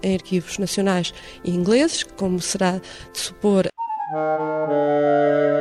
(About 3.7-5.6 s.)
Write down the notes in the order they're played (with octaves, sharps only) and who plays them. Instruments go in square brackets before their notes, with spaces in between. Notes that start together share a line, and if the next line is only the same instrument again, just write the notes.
[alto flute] A#5
A5
G#5
[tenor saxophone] D#3 [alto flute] G5
[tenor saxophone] D#3 [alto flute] A5
[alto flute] A5
[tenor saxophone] D3 [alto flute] G#5
[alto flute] F#5
F5
D#5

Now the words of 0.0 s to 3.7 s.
em arquivos nacionais e ingleses, como será de supor